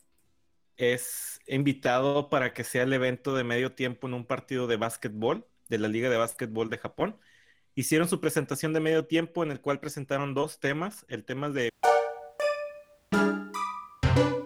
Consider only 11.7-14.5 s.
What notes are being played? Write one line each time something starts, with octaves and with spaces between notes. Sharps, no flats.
A#4 D5 F#5 G5
D5 A6 D#7
G3 D4 E4 G#4 F6 A6
B5 D6 D#6
F#2 C3 C4
C#4 D4 B4